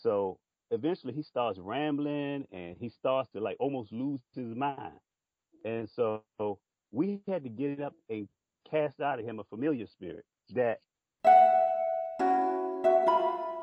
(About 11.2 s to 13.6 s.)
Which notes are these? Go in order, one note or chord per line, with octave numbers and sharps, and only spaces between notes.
E5 F#5
C#4 E4 F#4
F#4 E5
F4 B5